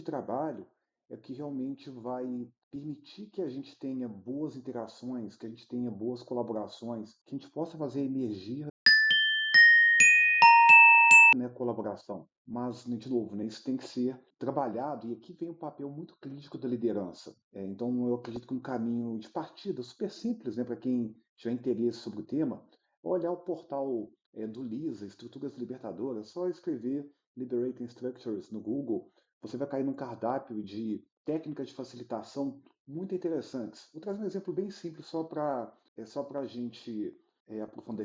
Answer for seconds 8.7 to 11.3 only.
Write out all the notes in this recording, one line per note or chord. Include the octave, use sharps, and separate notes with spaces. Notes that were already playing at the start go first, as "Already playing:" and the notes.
A6
G7
A#6
D#7
A#5
E7
E7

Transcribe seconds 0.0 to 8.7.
trabalho é que realmente vai permitir que a gente tenha boas interações, que a gente tenha boas colaborações, que a gente possa fazer emergir